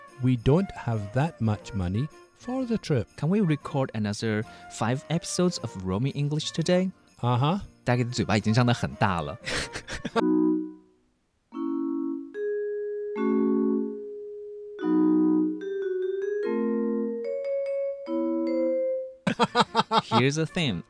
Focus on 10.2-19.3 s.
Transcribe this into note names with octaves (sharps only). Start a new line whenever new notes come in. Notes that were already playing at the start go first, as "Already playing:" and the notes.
Already playing: F#3 B3 D#4 F#4
A#3 C#4 E4
G#4
A3 C#4 F#4
F#3 B3 D#4 F#4
G4
F#4
G4
G#4
A3 C4 F4 A#4
C#5
C#5
C#5
B3 E4 C#5
C5